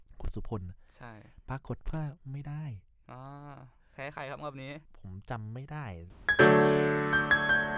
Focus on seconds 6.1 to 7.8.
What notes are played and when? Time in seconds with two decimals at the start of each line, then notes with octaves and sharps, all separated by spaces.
6.29 G#6
6.39 D3 F#3 A3 D4 G6
7.13 G6
7.31 G#6
7.49 G6